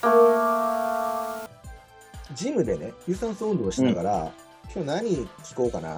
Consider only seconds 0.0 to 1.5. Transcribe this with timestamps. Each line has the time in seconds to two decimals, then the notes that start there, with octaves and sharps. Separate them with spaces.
0.03 A3 A#3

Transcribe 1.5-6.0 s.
ジムでね、有酸素運動をしながら、今日何聞こうかな？